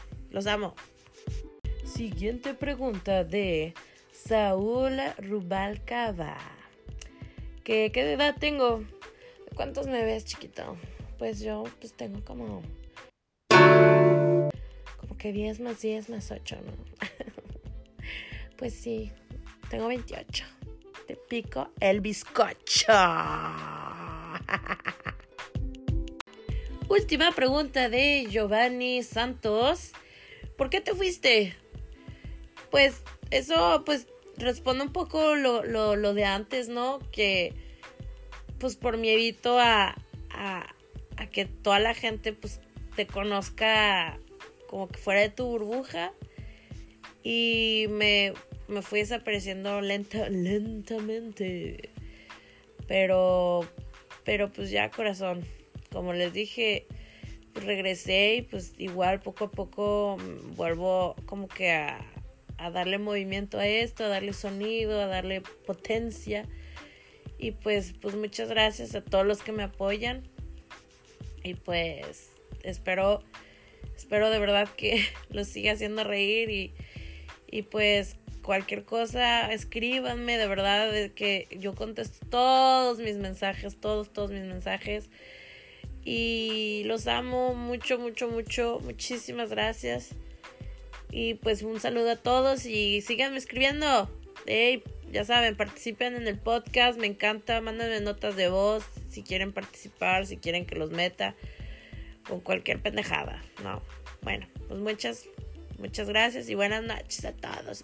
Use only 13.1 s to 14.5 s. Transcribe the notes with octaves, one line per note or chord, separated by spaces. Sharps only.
D3 F#3 A3 E4 F4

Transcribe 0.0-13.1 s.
Los amo. Siguiente pregunta de Saúl Rubalcaba. ¿Qué, ¿Qué edad tengo? ¿Cuántos me ves, chiquito? Pues yo pues tengo como,